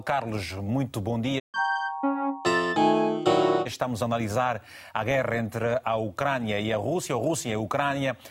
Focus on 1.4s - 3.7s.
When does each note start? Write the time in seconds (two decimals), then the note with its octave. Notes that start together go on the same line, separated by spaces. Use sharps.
1.54 G5 A#5 C#6 G6
2.03 C#4
2.45 F2 E5 A#5 C6 A6
2.76 D#3 A3 D#4 F4 G#5
3.26 A#2 D#3 F#3 D4 E4 F#4 A#4